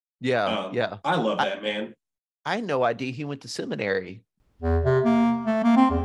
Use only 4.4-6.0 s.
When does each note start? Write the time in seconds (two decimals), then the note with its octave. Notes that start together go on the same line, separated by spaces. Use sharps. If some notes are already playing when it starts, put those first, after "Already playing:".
4.62 E2
4.85 C3
5.05 A#3
5.46 A3
5.64 A#3
5.77 C4
5.91 E2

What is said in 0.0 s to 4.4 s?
Yeah, Um, yeah. I love that man. I had no idea he went to seminary